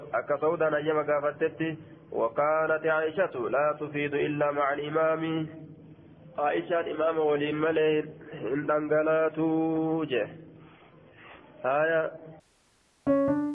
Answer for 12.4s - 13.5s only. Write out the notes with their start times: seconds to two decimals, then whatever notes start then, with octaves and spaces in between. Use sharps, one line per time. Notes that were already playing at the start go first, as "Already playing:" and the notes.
13.07 C#4
13.28 D4